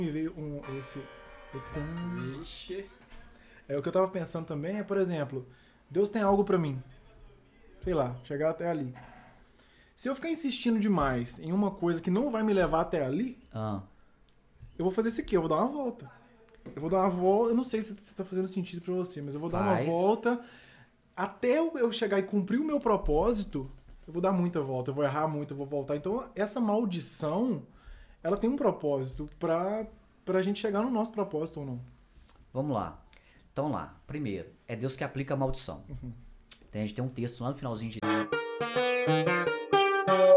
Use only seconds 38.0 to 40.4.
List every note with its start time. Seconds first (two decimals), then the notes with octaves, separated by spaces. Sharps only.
38.02 G#2
38.32 A#4
38.60 A#3
38.76 B3
39.07 D#3
39.26 F3
39.47 A#4
39.73 G4
40.07 F#3